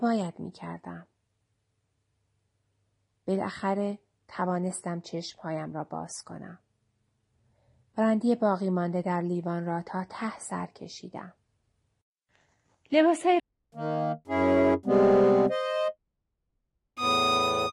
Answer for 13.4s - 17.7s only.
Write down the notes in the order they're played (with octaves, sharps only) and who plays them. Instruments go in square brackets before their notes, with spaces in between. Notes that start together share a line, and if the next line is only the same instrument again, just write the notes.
[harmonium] D#3 A#3
F#2 C#4 E4 G#4
C3 G3 G#3 B3 C4
C5 D#5
[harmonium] E2 A2 B3 [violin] D#6